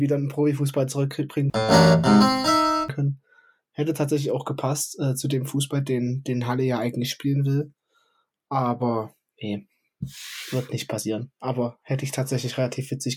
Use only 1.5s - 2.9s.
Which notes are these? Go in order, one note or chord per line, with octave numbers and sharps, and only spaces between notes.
A2
A1 F#2 C#4 D4 A#5
G#2 C3
C4
D#4 E5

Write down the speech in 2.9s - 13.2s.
können. Hätte tatsächlich auch gepasst äh, zu dem Fußball, den, den Halle ja eigentlich spielen will. Aber nee, wird nicht passieren. Aber hätte ich tatsächlich relativ witzig